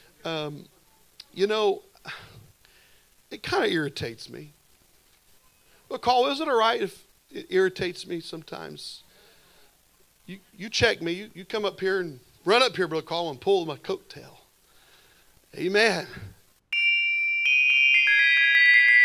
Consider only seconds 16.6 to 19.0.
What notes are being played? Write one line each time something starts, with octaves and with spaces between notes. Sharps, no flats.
D7 F7
D#7 G7
D7 F7
C7
G#6
B6
G#6
B6
B6
C7
B6